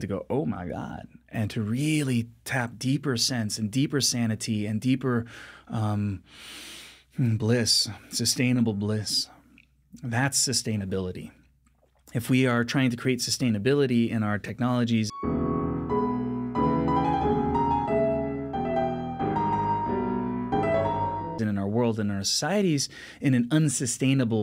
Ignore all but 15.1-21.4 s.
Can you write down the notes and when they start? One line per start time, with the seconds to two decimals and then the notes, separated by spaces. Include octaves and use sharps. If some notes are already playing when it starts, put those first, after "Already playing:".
Already playing: C#6
15.23 E1 D#2 C#3 E3 G#3
15.89 B1 B2 G#3 B5
16.55 D#2 C#3 E3 B5
16.88 B5
16.96 G5
17.04 G#5
17.13 G5
17.21 E1 D#2 C#3 G#3 G#5
17.54 A#5
17.71 G#5
17.87 D#2 C#3 G#3 E5
18.53 E1 E2 B2 G5
18.65 E5
18.76 G5
19.19 G#1 G#2 D#3 G3 G5
19.36 A#5
19.53 A#5
19.86 B1 B2 G3
20.52 G#1 G2 D#3 G#3 G5
20.63 E5
20.74 C#5
20.85 A#5
21.21 E3